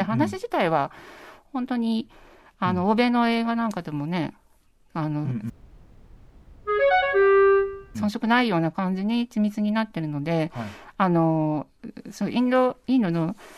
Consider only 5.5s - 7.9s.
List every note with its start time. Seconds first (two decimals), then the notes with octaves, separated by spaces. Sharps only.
6.67 G#4
6.79 C#5
6.91 F#5
7.02 C#5
7.14 G4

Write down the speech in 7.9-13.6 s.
遜色ないような感じに緻密になってるので、はい。あの、そう、インド、インドの、